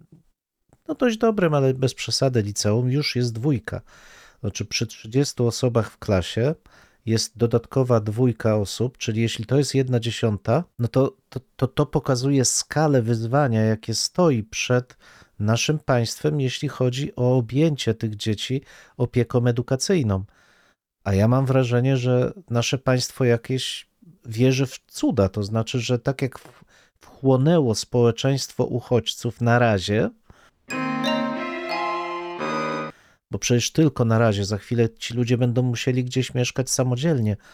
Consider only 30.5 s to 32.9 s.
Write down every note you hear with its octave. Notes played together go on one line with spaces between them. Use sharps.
D#3 A#3 C4 G#6 D#7
C#5 D#5 A#5
F4 E5
F3 F5 G#5 C6
D#2 D4 B4 D#6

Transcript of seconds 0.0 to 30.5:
no dość dobrym, ale bez przesady liceum już jest dwójka. Znaczy przy 30 osobach w klasie jest dodatkowa dwójka osób, czyli jeśli to jest jedna dziesiąta, no to to, to to pokazuje skalę wyzwania, jakie stoi przed naszym państwem, jeśli chodzi o objęcie tych dzieci opieką edukacyjną. A ja mam wrażenie, że nasze państwo jakieś wierzy w cuda, to znaczy, że tak jak wchłonęło społeczeństwo uchodźców na razie,